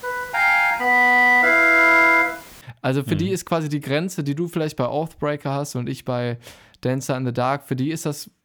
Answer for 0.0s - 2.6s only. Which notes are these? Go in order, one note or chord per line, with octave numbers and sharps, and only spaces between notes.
B4
F5 G5 G#5 A#5
B3 B5
E4 B4 F5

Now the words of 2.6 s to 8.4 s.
also für mhm. die ist quasi die Grenze, die du vielleicht bei Oathbreaker hast und ich bei Dancer in the Dark, für die ist das